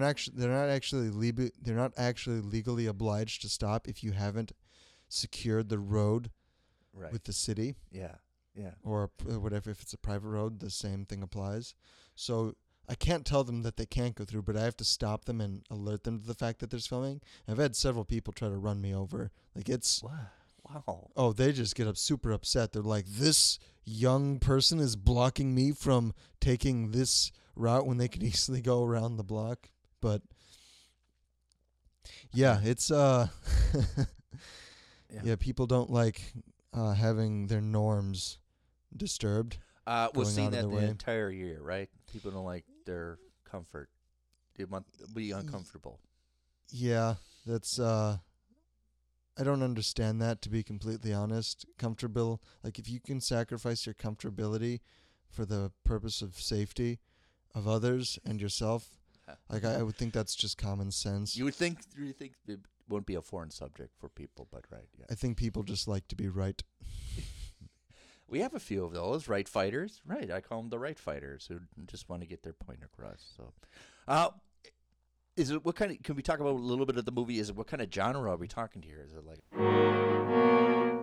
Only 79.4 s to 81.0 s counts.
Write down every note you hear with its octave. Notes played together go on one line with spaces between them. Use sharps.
G#2 D#3 F#3 A#3
B2 F#3 A#3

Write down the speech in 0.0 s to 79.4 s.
not actually. They're not actually. They're not actually legally obliged to stop if you haven't secured the road Right. with the city yeah. Yeah. or uh, whatever. If it's a private road, the same thing applies. So I can't tell them that they can't go through, but I have to stop them and alert them to the fact that there's filming. I've had several people try to run me over. Like it's Wow. Oh, they just get up super upset. They're like, this young person is blocking me from taking this route when they could easily go around the block. But yeah, it's uh, Yeah. yeah. people don't like uh, having their norms disturbed. Uh, we've seen that their the entire year, right? People don't like their comfort. They want to be uncomfortable. Yeah, that's uh I don't understand that to be completely honest. Comfortable like if you can sacrifice your comfortability for the purpose of safety of others and yourself, like I, I would think that's just common sense. You would think you would think it won't be a foreign subject for people, but right, yeah. I think people just like to be right. We have a few of those right fighters, right? I call them the right fighters who just want to get their point across. So, uh, is it what kind of? Can we talk about a little bit of the movie? Is it what kind of genre are we talking here? Is it like